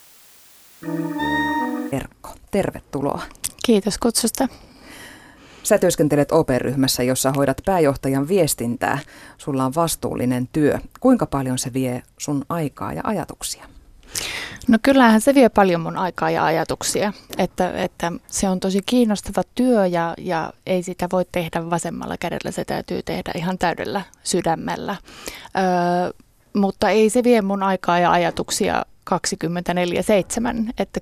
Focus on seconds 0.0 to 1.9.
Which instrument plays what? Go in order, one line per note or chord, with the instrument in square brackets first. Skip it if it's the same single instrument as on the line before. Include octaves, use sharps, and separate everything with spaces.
[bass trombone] E3 [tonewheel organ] D4 D#4
[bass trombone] D2 [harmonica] A#5
[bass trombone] B3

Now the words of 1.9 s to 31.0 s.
Erkko. Tervetuloa. Kiitos kutsusta. Sä työskentelet OP-ryhmässä, jossa hoidat pääjohtajan viestintää. Sulla on vastuullinen työ. Kuinka paljon se vie sun aikaa ja ajatuksia? No kyllähän se vie paljon mun aikaa ja ajatuksia, että, että se on tosi kiinnostava työ ja, ja ei sitä voi tehdä vasemmalla kädellä, se täytyy tehdä ihan täydellä sydämellä. Öö, mutta ei se vie mun aikaa ja ajatuksia 24-7, että